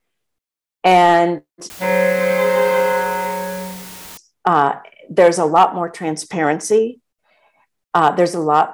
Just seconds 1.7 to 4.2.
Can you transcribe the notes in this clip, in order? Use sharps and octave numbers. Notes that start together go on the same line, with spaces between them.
F#3 G#4 C5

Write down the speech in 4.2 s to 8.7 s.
uh, there's a lot more transparency. Uh, there's a lot